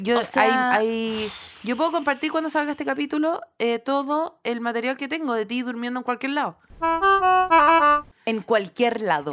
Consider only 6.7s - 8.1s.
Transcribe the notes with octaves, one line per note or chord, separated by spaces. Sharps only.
E4
G4
F#4
E4
D4
E4
D4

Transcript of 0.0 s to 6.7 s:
Yo, O sea- hay- hay- yo puedo compartir cuando salga este capítulo eh, todo el material que tengo de ti durmiendo en cualquier lado.